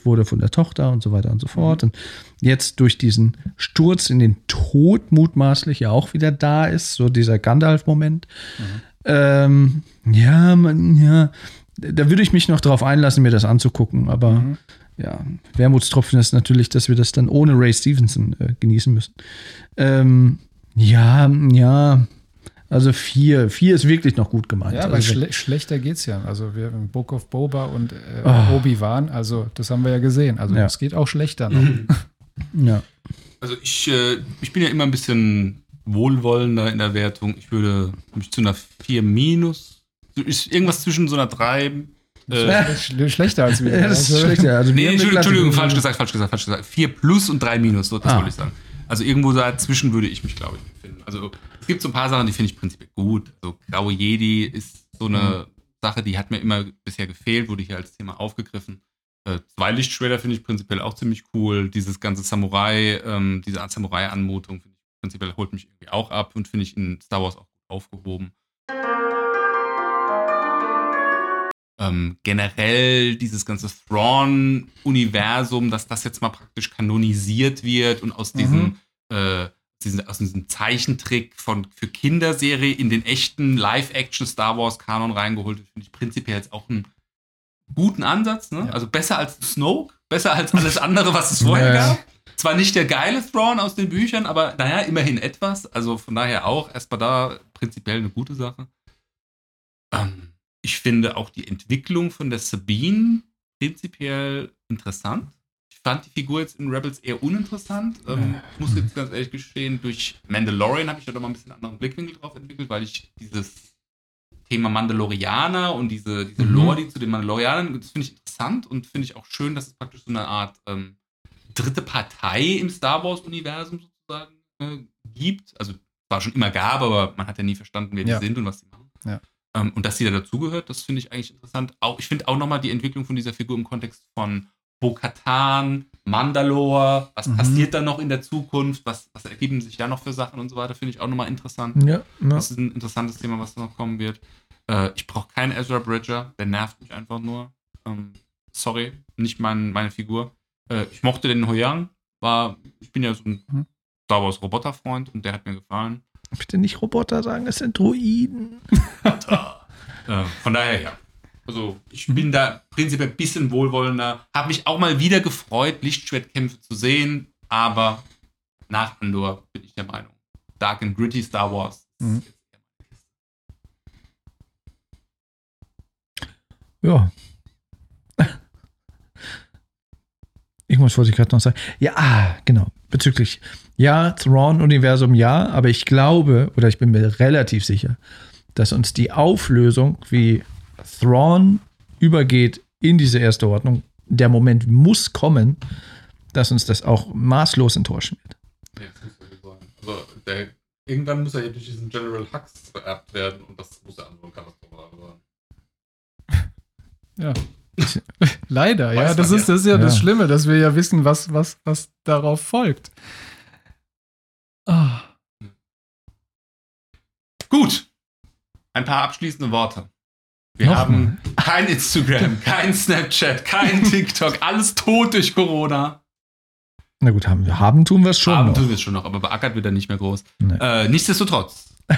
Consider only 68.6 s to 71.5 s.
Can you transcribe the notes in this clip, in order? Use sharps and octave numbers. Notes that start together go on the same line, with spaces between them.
C4
A#3
A#3
G4
C6
F4
G#3
D5
D4
A3
C#5
F#4